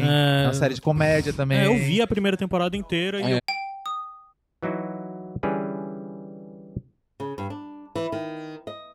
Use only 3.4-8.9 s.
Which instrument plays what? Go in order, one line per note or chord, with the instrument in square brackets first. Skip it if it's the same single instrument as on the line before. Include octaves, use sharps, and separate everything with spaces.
[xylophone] G5
D#6
[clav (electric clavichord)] E3 F#3 D#4 E4 F#4
D3 E3 G3 C#4 G#4 B4
[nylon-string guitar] C#3
G2
D4
E3
D#3
D#5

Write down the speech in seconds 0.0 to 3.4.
É. É uma série de comédia também. É, eu vi a primeira temporada inteira e É.